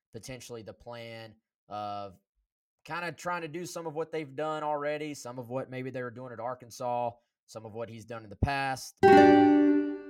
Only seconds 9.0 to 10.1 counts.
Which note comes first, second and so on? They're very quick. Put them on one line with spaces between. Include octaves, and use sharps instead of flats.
G4 F#4 D4 D5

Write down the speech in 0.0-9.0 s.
potentially the plan of kind of trying to do some of what they've done already, some of what maybe they were doing at Arkansas, some of what he's done in the past?